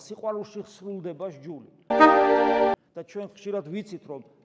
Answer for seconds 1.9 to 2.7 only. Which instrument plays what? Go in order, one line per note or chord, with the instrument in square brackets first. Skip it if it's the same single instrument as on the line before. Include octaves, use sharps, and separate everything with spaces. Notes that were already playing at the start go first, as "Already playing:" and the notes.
Already playing: [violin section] A#3 D4 G4 A#4 D5
[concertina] D#4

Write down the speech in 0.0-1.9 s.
სიყვარულში სრულდება ჯული